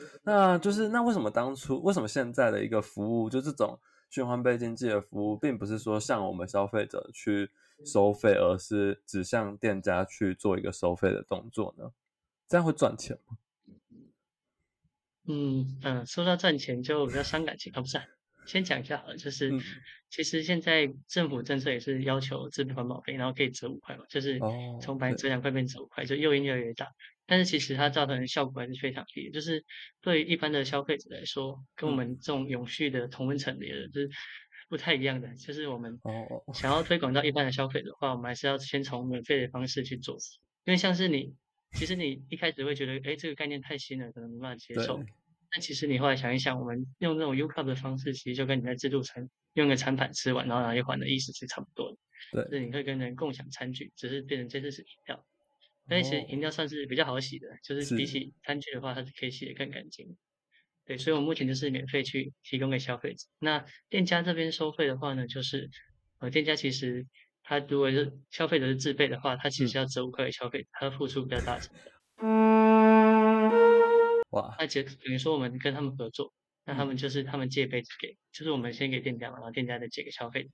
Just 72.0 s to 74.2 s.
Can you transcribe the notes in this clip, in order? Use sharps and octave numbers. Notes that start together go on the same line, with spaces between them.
A3
A#4